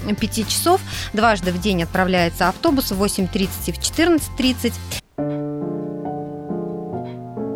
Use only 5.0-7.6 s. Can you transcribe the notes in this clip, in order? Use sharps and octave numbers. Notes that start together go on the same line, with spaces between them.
D3 D5
F3 G#3
D3 F#5
F3 G#3
B2 F5
A3 C#4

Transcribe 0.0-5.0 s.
5 часов. Дважды в день отправляется автобус в 8.30 и в 14.30.